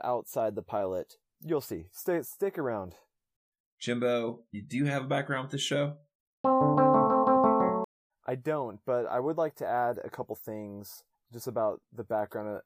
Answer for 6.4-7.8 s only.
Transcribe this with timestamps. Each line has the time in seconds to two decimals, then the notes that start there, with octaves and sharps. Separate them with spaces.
6.44 C4
6.61 D3
6.77 C4
6.94 A3
7.10 C4
7.27 C4
7.44 A3
7.60 F#3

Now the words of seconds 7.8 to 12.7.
I don't, but I would like to add a couple things just about the background